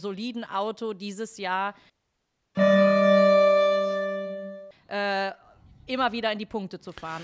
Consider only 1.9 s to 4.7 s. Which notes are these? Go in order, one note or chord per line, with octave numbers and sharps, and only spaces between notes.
G3 D5 D#5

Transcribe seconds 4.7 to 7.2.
äh, immer wieder in die Punkte zu fahren.